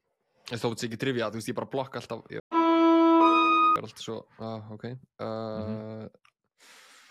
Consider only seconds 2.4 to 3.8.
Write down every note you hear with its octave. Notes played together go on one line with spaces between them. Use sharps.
E4
D#6